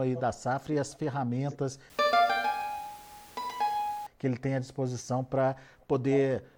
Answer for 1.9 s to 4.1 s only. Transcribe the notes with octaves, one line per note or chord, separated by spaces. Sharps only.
D5
F5
G5
G#5
B5
B5
G#5